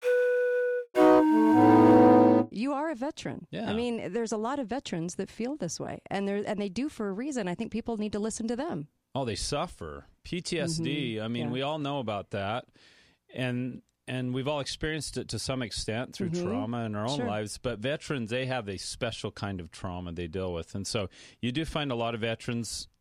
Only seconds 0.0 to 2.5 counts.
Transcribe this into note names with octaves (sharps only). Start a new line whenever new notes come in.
B4
D#4 F#4 B4 D#5
A3
A2 B3